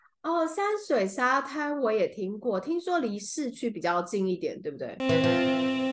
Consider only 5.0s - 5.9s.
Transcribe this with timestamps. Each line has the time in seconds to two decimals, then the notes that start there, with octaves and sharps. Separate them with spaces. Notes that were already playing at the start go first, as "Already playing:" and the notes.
Already playing: C4
5.09 E3
5.24 F3